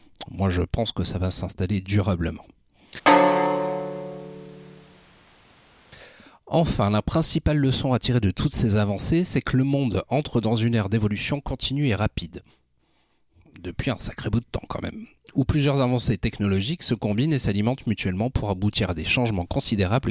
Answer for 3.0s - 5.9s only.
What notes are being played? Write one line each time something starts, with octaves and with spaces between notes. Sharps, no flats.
D3 F3 F#3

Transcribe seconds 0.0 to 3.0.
Moi, je pense que ça va s'installer durablement.